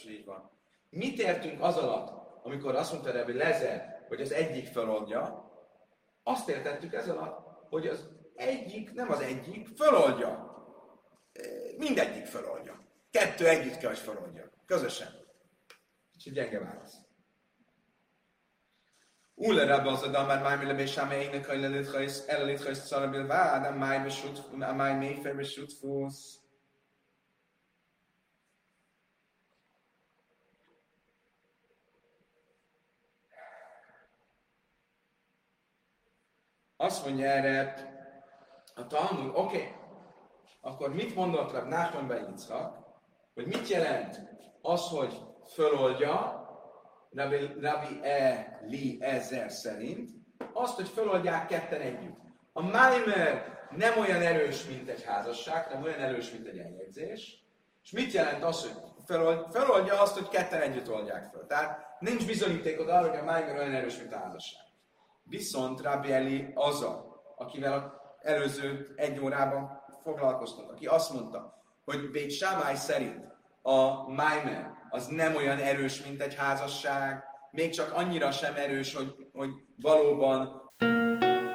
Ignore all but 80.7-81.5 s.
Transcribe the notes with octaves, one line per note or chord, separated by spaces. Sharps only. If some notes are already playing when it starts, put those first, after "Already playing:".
A#3
F#4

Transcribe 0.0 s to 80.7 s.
hogy így van. Mit értünk az alatt, amikor azt mondta Rabbi Lezer, hogy az egyik feloldja? Azt értettük ez alatt, hogy az egyik, nem az egyik, feloldja. Mindegyik feloldja. Kettő együtt kell, hogy feloldja. Közösen. Kicsit gyenge válasz. Ule rabbi az adam már máj mille bésá meinek a lelit hajsz szara bilvád, a máj besut, a máj méfer besut fúsz. Azt mondja erre a Talmud, oké, okay. akkor mit mondott Rab Nachman Beincak, hogy mit jelent az, hogy föloldja, Rabbi, Rabbi E. Li ezer szerint, azt, hogy föloldják ketten együtt. A Maimer nem olyan erős, mint egy házasság, nem olyan erős, mint egy eljegyzés. És mit jelent az, hogy felold, feloldja azt, hogy ketten együtt oldják fel. Tehát nincs bizonyítékod arra, hogy a Maimer olyan erős, mint a házasság. Viszont Rabbi Eli az a, akivel az előző egy órában foglalkoztunk, aki azt mondta, hogy Bét Sámály szerint a Maimer az nem olyan erős, mint egy házasság, még csak annyira sem erős, hogy, hogy valóban